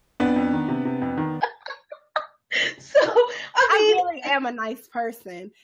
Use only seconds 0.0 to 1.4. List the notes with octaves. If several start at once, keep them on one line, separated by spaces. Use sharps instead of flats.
F2 B3 D4
F2
D#3
C3
C3
F2
D#3